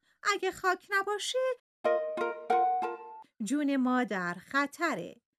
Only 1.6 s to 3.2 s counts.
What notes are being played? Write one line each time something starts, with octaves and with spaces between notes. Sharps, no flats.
F4 A#4 D#5
F4 A#4
F4 A#4 F#5
F4 A#4 A5